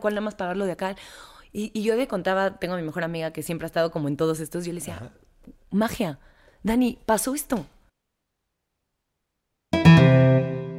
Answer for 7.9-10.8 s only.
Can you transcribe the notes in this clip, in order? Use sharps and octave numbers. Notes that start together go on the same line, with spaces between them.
E4
E3
C3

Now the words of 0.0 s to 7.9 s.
cual, nada más pagarlo de acá. Y, y yo le contaba, tengo a mi mejor amiga que siempre ha estado como en todos estos, yo le decía, magia, Dani, pasó esto.